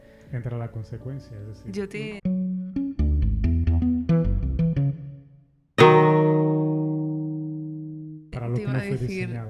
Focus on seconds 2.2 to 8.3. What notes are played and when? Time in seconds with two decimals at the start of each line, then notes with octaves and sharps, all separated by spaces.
2.25 F#3
2.76 C#4
2.99 D2
3.22 G#1
3.44 E2
3.67 E2
3.82 B3
4.09 E3
4.24 F#1
4.42 C2
4.59 E3
4.76 C#3
5.78 D#3 F#3 D#5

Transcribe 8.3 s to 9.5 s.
para lo te que iba no a fue decir, en